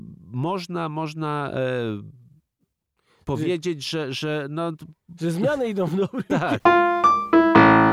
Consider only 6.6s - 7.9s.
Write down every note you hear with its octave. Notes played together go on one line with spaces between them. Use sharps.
F4
D6
E4
A1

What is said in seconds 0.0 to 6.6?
można, można powiedzieć, że, że no... Że zmiany idą w dobrym tak.